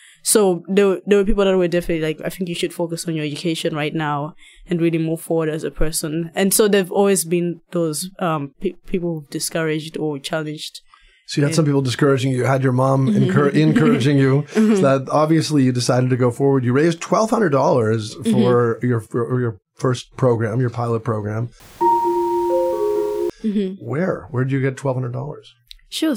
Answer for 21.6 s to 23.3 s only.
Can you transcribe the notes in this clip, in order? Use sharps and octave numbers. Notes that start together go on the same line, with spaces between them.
F4 A#5
F4
F4
C5
G#4
F4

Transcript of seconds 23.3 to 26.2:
Mm-hmm. Where? Where did you get twelve hundred dollars? Sure.